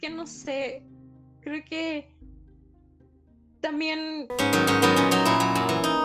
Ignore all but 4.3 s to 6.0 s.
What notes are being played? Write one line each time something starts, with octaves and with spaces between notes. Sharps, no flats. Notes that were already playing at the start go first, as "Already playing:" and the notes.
Already playing: B3
G#2 C#4
D#3 F#3
G#2 C#4
D#3 F#3 B3
A#2 C#4
F#3 D#4
A#2 E4
F#3
F#2
E3
D#4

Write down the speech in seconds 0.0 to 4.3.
que no sé. Creo que también